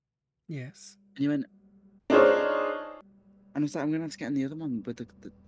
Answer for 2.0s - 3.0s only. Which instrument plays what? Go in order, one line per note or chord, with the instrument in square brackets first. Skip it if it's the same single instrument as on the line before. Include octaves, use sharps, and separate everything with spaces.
[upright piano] D4 D#4 F4 G#4 C5 C#5